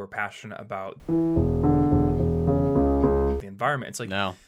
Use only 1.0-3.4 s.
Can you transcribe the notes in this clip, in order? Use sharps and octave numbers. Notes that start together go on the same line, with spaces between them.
E3
E1
D3
E1
E1
C#3
C#2
C#2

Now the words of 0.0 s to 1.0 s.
are passionate about